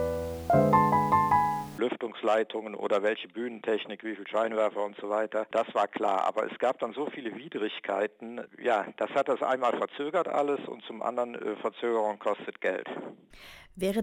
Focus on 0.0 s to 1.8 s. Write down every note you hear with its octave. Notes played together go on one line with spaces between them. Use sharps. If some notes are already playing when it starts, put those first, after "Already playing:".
Already playing: E2 B4 D5
F5
D3 G#3 B3 C5 E5
A5 C6
G#5 B5
A5 C6
G#5 B5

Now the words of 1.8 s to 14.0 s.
Lüftungsleitungen oder welche Bühnentechnik Technik, wie viel Scheinwerfer und so weiter. Das war klar. Aber es gab dann so viele Widrigkeiten. Ja, das hat das einmal verzögert alles und zum anderen äh, Verzögerung kostet Geld. Wäre